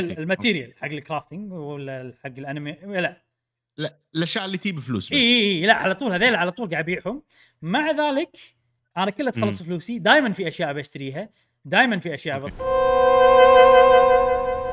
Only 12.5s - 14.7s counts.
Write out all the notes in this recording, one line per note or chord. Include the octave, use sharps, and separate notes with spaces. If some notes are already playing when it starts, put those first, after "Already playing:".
B3 C5